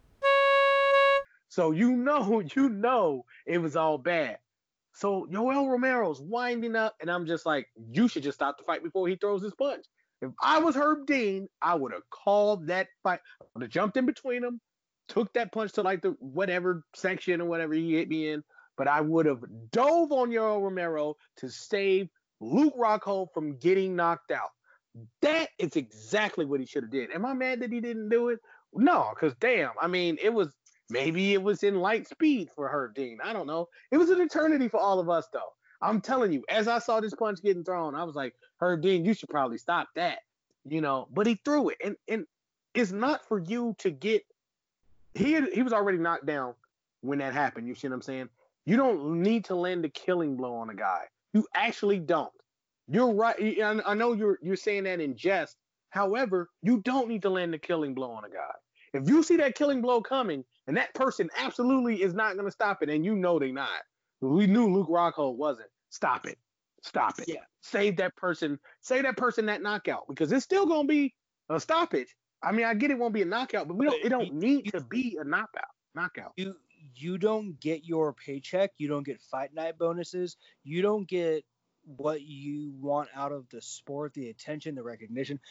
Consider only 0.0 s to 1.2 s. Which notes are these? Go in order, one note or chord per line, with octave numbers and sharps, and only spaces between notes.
C#5
C#5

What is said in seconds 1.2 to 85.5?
So you know, you know, it was all bad. So Yoel Romero's winding up, and I'm just like, you should just stop the fight before he throws his punch. If I was Herb Dean, I would have called that fight. I would have jumped in between them, took that punch to like the whatever section or whatever he hit me in, but I would have dove on Yoel Romero to save Luke Rockhold from getting knocked out. That is exactly what he should have did. Am I mad that he didn't do it? No, because damn, I mean, it was maybe it was in light speed for Herb Dean. I don't know. It was an eternity for all of us though. I'm telling you, as I saw this punch getting thrown, I was like, Herb Dean, you should probably stop that. You know, but he threw it, and and it's not for you to get. He had, he was already knocked down when that happened. You see what I'm saying? You don't need to land a killing blow on a guy. You actually don't. You're right. I know you're you're saying that in jest. However, you don't need to land a killing blow on a guy. If you see that killing blow coming and that person absolutely is not going to stop it, and you know they're not, we knew Luke Rockhold wasn't. Stop it. Stop it. Yeah. Save that person. Save that person that knockout because it's still going to be a stoppage. I mean, I get it won't be a knockout, but we don't. It don't need to be a knockout. Knockout. You you don't get your paycheck. You don't get fight night bonuses. You don't get what you want out of the sport, the attention, the recognition.